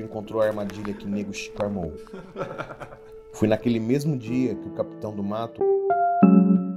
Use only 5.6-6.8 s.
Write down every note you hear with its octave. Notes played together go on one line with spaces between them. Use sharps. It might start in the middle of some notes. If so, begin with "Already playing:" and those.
G4
F5
F#3 G#3 C#4 E6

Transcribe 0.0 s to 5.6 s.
encontrou a armadilha que Nego Chico armou. Foi naquele mesmo dia que o capitão do mato